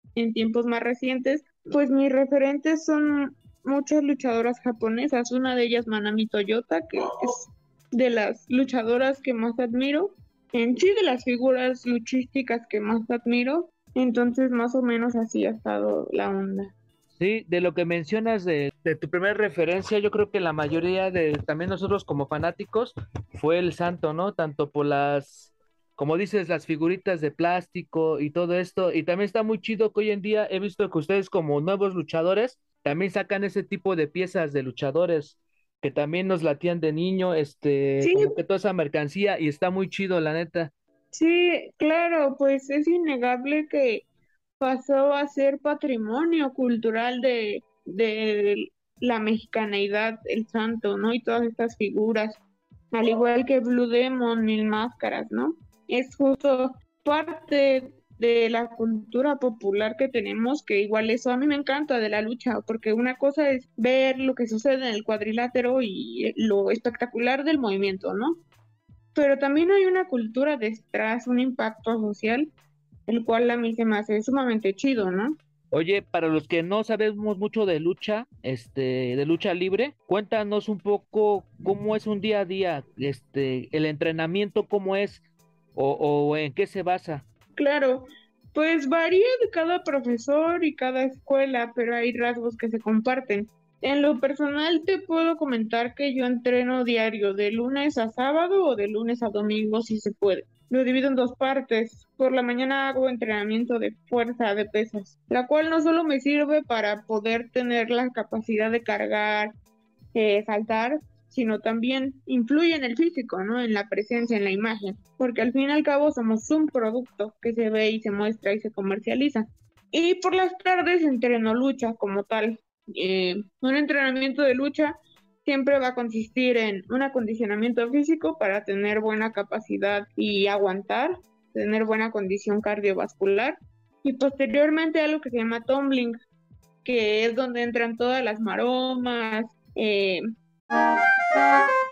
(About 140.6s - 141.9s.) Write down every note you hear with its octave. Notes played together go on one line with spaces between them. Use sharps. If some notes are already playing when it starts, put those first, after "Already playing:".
A#3 D#4 G4 G#5
G5
F5
G5
F5
D#5
C#4 G4 F5
C#5
C5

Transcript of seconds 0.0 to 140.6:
en tiempos más recientes, pues mis referentes son muchas luchadoras japonesas, una de ellas Manami Toyota, que es de las luchadoras que más admiro, en sí de las figuras luchísticas que más admiro, entonces más o menos así ha estado la onda. Sí, de lo que mencionas de, de, tu primera referencia, yo creo que la mayoría de también nosotros como fanáticos fue el santo, ¿no? Tanto por las, como dices, las figuritas de plástico y todo esto. Y también está muy chido que hoy en día he visto que ustedes como nuevos luchadores también sacan ese tipo de piezas de luchadores que también nos latían de niño, este, Sí. como que toda esa mercancía y está muy chido, la neta. Sí, claro, pues es innegable que pasó a ser patrimonio cultural de, de la mexicaneidad, el santo, ¿no? Y todas estas figuras, al igual que Blue Demon, Mil Máscaras, ¿no? Es justo parte de la cultura popular que tenemos, que igual eso a mí me encanta de la lucha, porque una cosa es ver lo que sucede en el cuadrilátero y lo espectacular del movimiento, ¿no? Pero también hay una cultura detrás, un impacto social, el cual a mí se me hace sumamente chido, ¿no? Oye, para los que no sabemos mucho de lucha, este, de lucha libre, cuéntanos un poco cómo es un día a día, este, el entrenamiento, cómo es o, o en qué se basa. Claro, pues varía de cada profesor y cada escuela, pero hay rasgos que se comparten. En lo personal te puedo comentar que yo entreno diario, de lunes a sábado o de lunes a domingo si se puede. Lo divido en dos partes. Por la mañana hago entrenamiento de fuerza de pesas, la cual no solo me sirve para poder tener la capacidad de cargar, eh, saltar, sino también influye en el físico, ¿no? En la presencia, en la imagen, porque al fin y al cabo somos un producto que se ve y se muestra y se comercializa. Y por las tardes entreno lucha como tal. Eh, un entrenamiento de lucha siempre va a consistir en un acondicionamiento físico para tener buena capacidad y aguantar, tener buena condición cardiovascular y posteriormente algo que se llama tumbling, que es donde entran todas las maromas, eh,